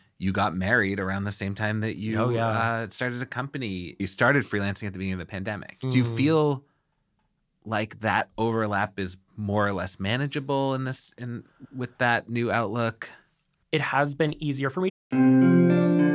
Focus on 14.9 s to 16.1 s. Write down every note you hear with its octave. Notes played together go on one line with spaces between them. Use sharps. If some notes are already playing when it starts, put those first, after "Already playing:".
C3
F3
D4
D3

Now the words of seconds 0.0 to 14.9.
you got married around the same time that you Oh, yeah. uh, started a company. You started freelancing at the beginning of the pandemic. Do you Mm. feel like that overlap is more or less manageable in this in with that new outlook? It has been easier for me